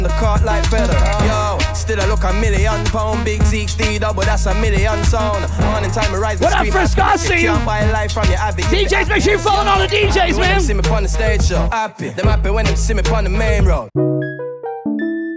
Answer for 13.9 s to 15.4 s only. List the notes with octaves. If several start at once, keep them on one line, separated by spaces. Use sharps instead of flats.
C#3 D#4 F#4 B4 D#5
G#6
B4
A#4 G5
A3 D4
E4 A6